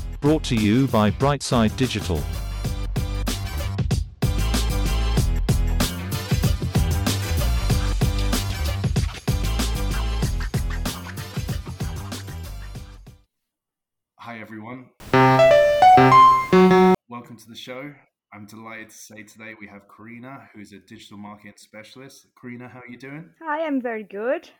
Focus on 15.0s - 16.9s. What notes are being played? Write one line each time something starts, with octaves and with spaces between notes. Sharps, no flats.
C3
E5
D5
F#5
C3
C6
F#3
F#3